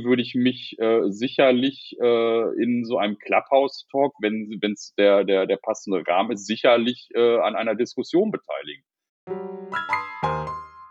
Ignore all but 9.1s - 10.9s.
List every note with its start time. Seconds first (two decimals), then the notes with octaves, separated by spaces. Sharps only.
9.27 F#3 G3
9.72 B5 E6 F6 G#6
9.89 A5 B5 C6 D#6 C7
10.23 D#2 A#4 C5 G#5 C6
10.47 C6